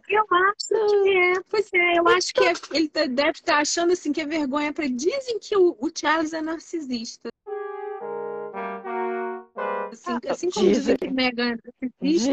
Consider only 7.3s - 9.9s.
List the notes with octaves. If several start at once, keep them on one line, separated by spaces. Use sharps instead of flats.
G4 G#4
D3 G#3 A#4
F#2 G3 A3 A#3
A#3 F#4
G3 G#3 A#3 B4 C5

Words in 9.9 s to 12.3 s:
Assim, Ah, assim como dizem. dizem que Meghan é narcisista.